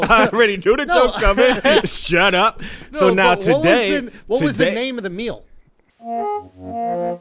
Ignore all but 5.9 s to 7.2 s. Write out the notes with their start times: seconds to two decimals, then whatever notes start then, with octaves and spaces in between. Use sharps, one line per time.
6.02 A#3
6.18 G#4
6.35 F#2
6.50 F#2
6.66 A#3
6.82 F3
6.97 A#3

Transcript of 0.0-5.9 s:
I already knew the No. jokes coming. Shut up. so now what was today, the- what was the name of the meal?